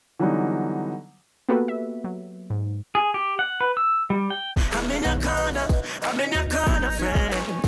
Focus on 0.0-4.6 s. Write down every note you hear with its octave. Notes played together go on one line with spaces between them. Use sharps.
D3 E3 F#3 G3 B3 D#4
A#3 B3 F#4 G4 A4 B4
E5
F#3
G#2
G#4
G4
F#5
B4
E6
G3
G5